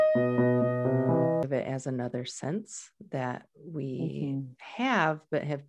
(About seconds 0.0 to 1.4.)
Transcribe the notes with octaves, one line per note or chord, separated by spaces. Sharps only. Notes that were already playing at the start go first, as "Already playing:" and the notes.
Already playing: D#5
B2
B2
B2
C3
E3